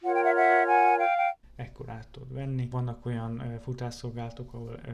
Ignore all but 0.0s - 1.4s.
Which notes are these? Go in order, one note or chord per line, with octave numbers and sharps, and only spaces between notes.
F4 A#4 C#5 F#5
G5
E5 F#5
E5 F#5
F#5 G#5
F5 G5
G5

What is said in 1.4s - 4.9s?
ekkor át tudod venni. Vannak olyan uh, futárszolgálatok, ahol